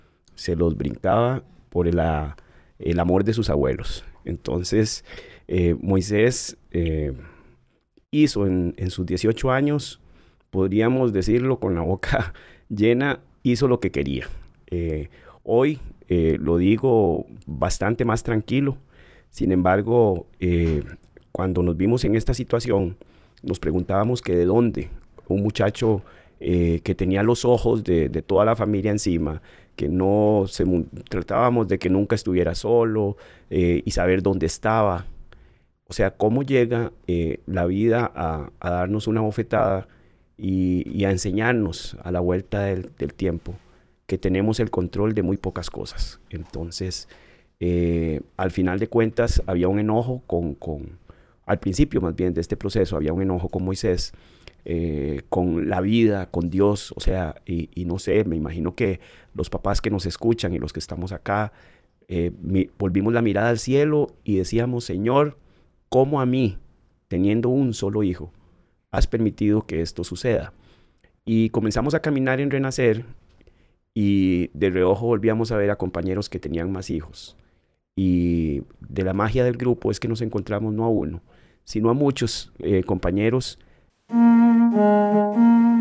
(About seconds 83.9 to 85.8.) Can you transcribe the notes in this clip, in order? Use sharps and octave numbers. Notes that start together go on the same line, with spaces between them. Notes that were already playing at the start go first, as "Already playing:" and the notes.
A#3
G#3
A#3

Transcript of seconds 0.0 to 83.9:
se los brincaba por el, amor de sus abuelos. Entonces, Moisés hizo en, en, sus 18 años, podríamos decirlo con la boca llena, hizo lo que quería. hoy lo digo bastante más tranquilo. Sin embargo, cuando nos vimos en esta situación, nos preguntábamos que de dónde un muchacho eh, que tenía los ojos de, toda la familia encima, que no se tratábamos de que nunca estuviera solo eh, y saber dónde estaba. O sea, cómo llega eh, la vida a, darnos una bofetada y, a enseñarnos a la vuelta del, tiempo que tenemos el control de muy pocas cosas. Entonces, al final de cuentas, había un enojo con, con, al principio más bien de este proceso, había un enojo con Moisés eh, con la vida, con Dios, o sea, y, no sé, me imagino que los papás que nos escuchan y los que estamos acá, eh, volvimos la mirada al cielo y decíamos, Señor, ¿cómo a mí, teniendo un solo hijo, has permitido que esto suceda? Y comenzamos a caminar en Renacer y de reojo volvíamos a ver a compañeros que tenían más hijos. Y de la magia del grupo es que nos encontramos no a uno, sino a muchos eh, compañeros